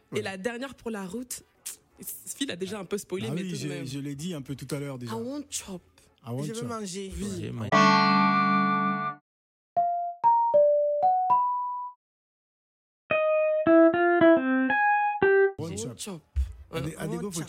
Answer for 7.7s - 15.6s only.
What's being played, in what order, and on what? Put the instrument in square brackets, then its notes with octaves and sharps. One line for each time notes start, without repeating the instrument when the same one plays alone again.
[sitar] D3 A3 [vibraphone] G3 C#4 [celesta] B5 C#6 [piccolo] D6
[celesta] F5
A#5
D5
F#5
B5
[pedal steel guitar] D#5
E4
F4
E4
C4
G#5
G4